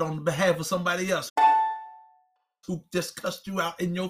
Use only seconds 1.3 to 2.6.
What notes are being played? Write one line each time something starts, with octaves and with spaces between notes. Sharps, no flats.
F#5 A5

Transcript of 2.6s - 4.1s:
who just cussed you out in your